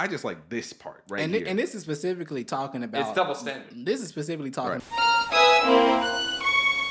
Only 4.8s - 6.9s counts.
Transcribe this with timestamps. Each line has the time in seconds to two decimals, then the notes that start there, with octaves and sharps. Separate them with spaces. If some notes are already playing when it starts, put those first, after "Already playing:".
4.95 A#5 F6
5.33 B4 E5 G#5 D#6 E6
5.65 A#3 C4 E4 A#4
6.03 F#6
6.43 C#6